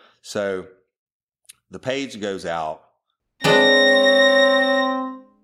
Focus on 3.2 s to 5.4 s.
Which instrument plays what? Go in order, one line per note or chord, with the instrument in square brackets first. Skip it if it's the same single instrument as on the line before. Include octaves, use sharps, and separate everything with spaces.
[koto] G#3 D4 B4 [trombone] C4 [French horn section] C#5 [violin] A#6